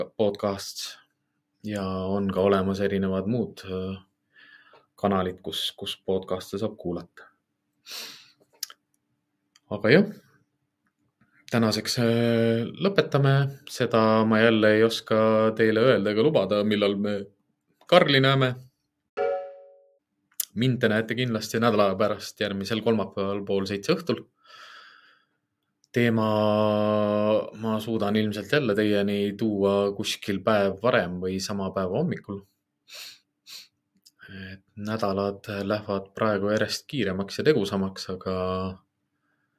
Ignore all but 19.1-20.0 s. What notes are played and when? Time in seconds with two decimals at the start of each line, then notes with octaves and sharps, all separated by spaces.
19.17 G#4 A#4 C#5 F#5